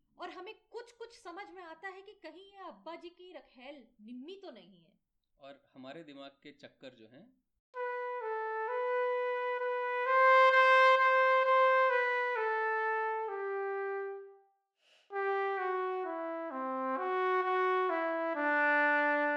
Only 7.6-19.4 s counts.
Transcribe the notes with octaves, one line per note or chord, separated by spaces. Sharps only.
B4
A4
B4
B4
C5
C5
C5
C5
B4
A4
G4
G4
F#4
E4
C4
F#4
F#4
E4
D4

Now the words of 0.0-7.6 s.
और हमें कुछ कुछ समझ में आता है कि कहीं ये अब्बा जी की रखेल निम्मी तो नहीं है। और हमारे दिमाग के चक्कर जो हैं